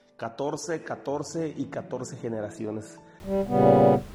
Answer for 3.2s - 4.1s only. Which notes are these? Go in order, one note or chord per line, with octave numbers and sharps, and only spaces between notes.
G3
A#2 C#3 G3 B3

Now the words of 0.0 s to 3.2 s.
14, 14 y 14 generaciones.